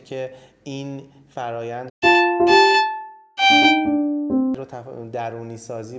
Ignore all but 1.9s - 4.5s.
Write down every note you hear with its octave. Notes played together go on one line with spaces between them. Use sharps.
F4 A5
F4
G4 A5
G5
D4
D#4
D4
C4